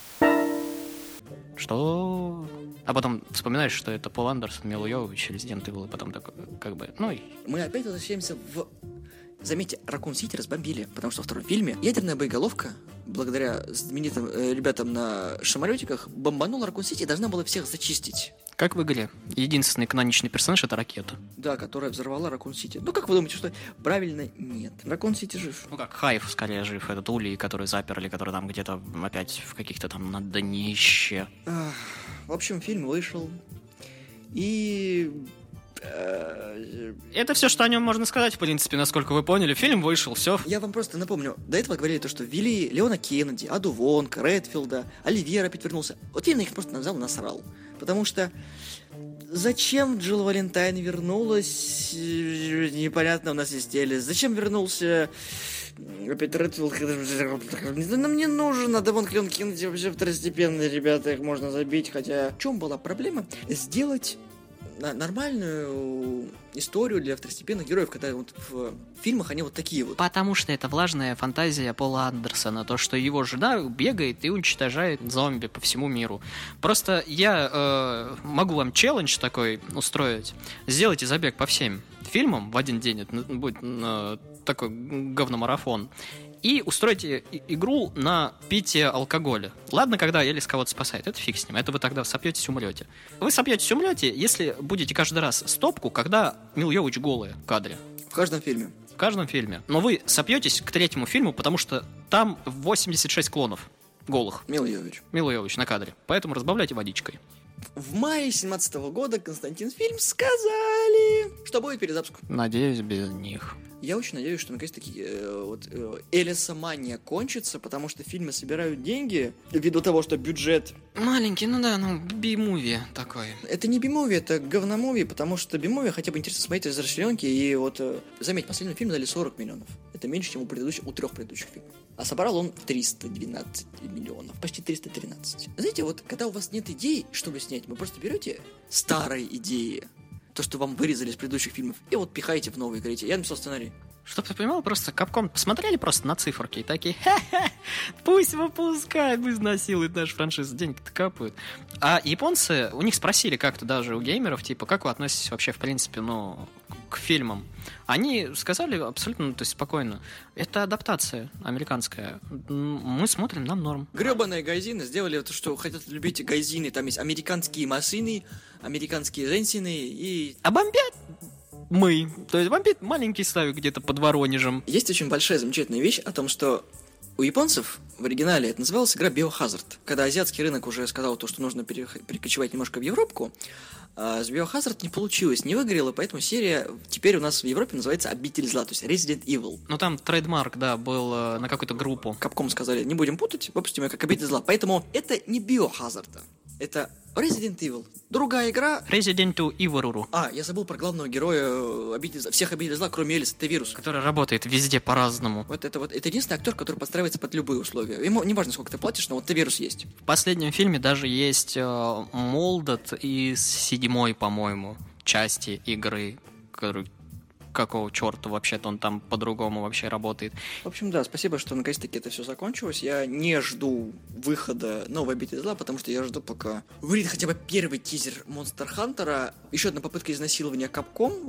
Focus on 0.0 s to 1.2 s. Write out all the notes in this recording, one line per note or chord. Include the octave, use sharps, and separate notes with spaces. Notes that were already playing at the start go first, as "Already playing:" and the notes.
D4 E4 A#4 E5 A5 A#5